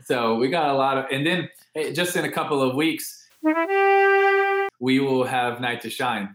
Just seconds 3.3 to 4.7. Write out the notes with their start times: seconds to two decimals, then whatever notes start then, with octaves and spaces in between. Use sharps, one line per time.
3.43 D#4
3.54 E4
3.66 G4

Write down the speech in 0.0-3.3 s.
So we got a lot of, and then hey, just in a couple of weeks,